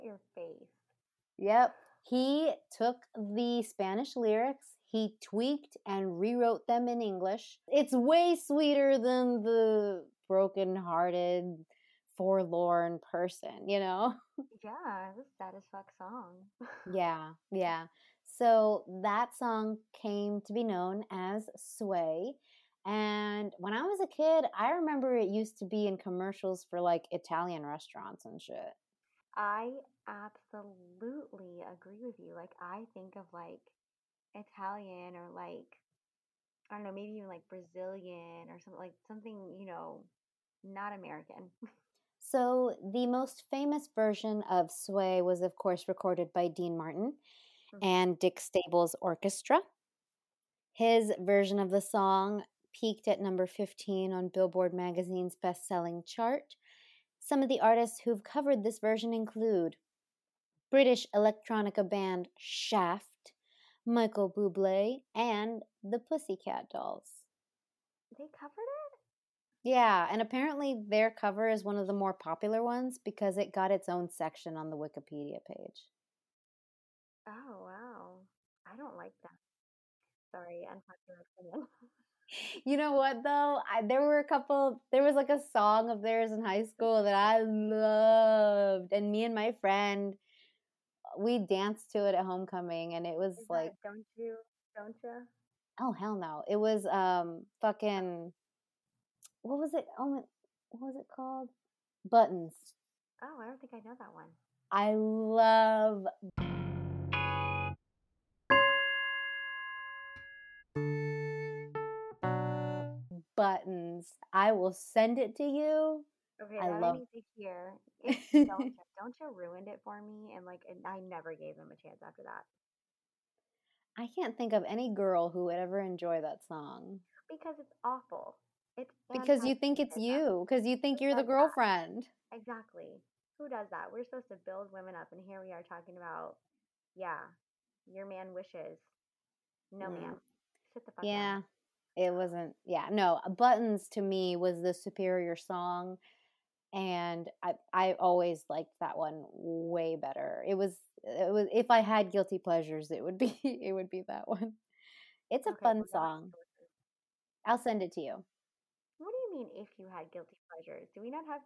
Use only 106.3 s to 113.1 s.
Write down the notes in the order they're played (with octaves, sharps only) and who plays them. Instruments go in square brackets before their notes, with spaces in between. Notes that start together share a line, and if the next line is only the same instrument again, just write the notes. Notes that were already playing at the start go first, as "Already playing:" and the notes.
[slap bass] F#1 F3
[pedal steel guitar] G#4 B4 C#5
[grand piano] C#5 C6 [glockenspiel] G#6 C7 F7
[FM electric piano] D3 [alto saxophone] A4
[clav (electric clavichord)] A4
[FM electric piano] B2 [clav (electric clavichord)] F#3 [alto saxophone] D4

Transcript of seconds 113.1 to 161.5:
buttons. I will send it to you. Okay, I I love- need to hear. If don't you, don't you ruined it for me, and like, and I never gave them a chance after that I can't think of any girl who would ever enjoy that song because it's awful. It's because you think it's you, because you think you're the does that? girlfriend. Exactly. Who does that? We're supposed to build women up, and here we are talking about, yeah, your man wishes. No, Mm. ma'am. Sit the fuck Yeah, down. it wasn't. Yeah, no. Buttons to me was the superior song, and I I always liked that one way better. It was it was if I had guilty pleasures, it would be it would be that one. It's a Okay, fun well, now I have song. I'll send it to you. What do you mean if you had guilty pleasures? Do we not have